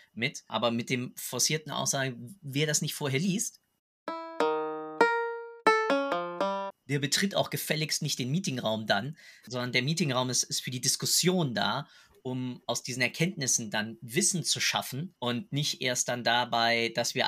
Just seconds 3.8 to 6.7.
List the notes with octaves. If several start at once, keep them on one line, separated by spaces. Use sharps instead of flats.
E4
D#3
A#4
A4
C#4
F3
G3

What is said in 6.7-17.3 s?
der betritt auch gefälligst nicht den Meetingraum dann, sondern der Meetingraum ist, ist für die Diskussion da um aus diesen Erkenntnissen dann Wissen zu schaffen und nicht erst dann dabei, dass wir